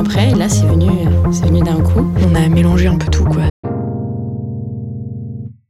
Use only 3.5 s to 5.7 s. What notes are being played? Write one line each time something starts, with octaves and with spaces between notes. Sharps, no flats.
F#2 A2 C3 G#3 A#3